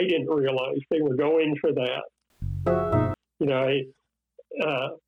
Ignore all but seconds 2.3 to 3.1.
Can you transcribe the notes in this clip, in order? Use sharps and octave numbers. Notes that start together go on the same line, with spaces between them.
F#1
F3 F#4 G#4 E5
G2 B2 A#3 D#4 E5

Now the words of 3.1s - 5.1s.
You know, I, uh,